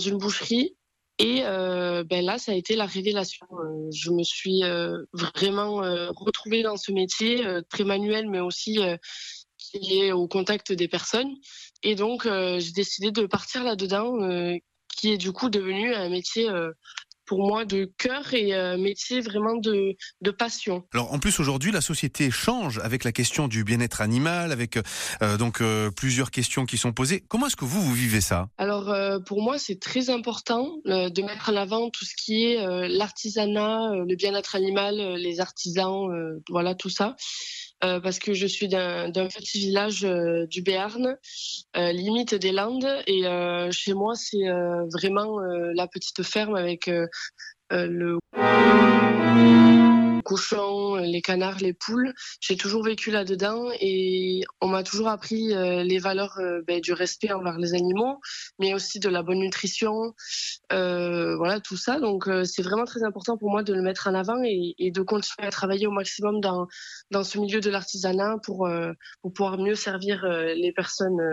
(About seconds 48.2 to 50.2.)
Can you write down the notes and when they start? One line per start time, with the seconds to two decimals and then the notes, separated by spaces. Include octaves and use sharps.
48.37 A#2 G#3 B3 G4 A#4
49.20 A#2 A#3 E4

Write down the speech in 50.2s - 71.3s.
cochon, les canards, les poules. J'ai toujours vécu là-dedans et on m'a toujours appris euh, les valeurs euh, ben, du respect envers les animaux, mais aussi de la bonne nutrition, voilà tout ça. Donc c'est vraiment très important pour moi de le mettre en avant et, et, de continuer à travailler au maximum dans dans ce milieu de l'artisanat pour pour pouvoir mieux servir les personnes,